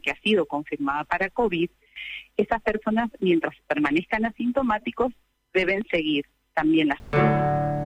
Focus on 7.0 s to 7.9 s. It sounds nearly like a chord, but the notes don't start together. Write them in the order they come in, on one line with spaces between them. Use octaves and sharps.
D3 F#3 A2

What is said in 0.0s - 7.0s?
que ha sido confirmada para COVID, esas personas, mientras permanezcan asintomáticos, deben seguir también las